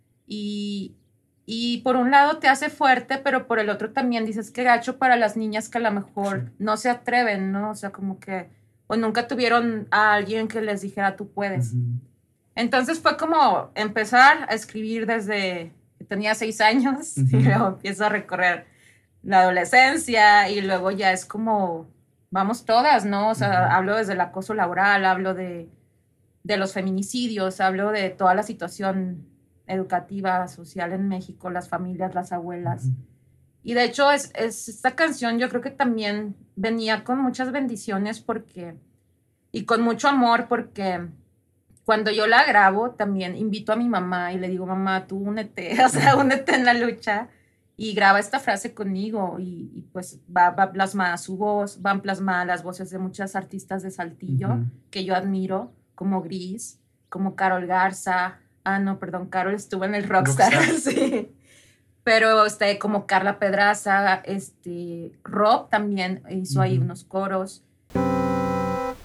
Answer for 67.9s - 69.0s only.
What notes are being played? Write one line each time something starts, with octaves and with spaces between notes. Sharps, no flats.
F#2 C3 C4 B4